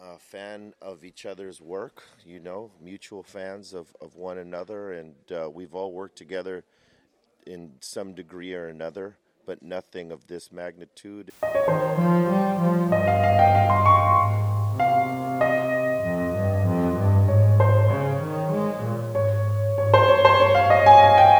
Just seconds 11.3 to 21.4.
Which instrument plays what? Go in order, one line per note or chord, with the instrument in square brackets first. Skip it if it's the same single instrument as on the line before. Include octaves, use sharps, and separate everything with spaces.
[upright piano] D#5
C#5
[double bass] D#3 [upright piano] C5
[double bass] F3
G3
F3
[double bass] G2 [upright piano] D#5
[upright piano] F5
F5
G5
[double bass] G2 [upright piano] F5
[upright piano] C6
C#6
[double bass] G#2
[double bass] C3 [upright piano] F5
[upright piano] D#5
[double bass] F2
G2
F2
G2
[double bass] G#2 [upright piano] C#5
[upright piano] C5
[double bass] C#3 [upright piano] C#5
[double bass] D#3
G#3
A#2
[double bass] G#2 [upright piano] C#5
[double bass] G#2 [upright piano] C#5
[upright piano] C5
[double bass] G2 [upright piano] C#5
[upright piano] C5
C#5
F5
D#5
G#5
G#5
G5